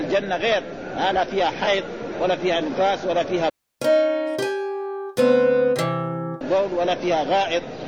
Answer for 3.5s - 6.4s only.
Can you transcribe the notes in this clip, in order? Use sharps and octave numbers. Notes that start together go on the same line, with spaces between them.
C#4 D#4
G4 G#5
D2 B3 C4
C3 E3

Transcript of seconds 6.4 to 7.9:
بول ولا فيها غائط